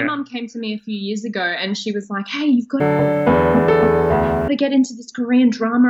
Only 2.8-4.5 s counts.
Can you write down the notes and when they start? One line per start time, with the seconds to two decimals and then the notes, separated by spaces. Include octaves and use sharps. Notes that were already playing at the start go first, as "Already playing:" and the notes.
Already playing: D3 F#3 A4
2.99 D3
3.26 E2 B4
3.54 E2
3.68 A4
3.82 E2
4.10 D2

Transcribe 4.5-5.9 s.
to get into this Korean drama.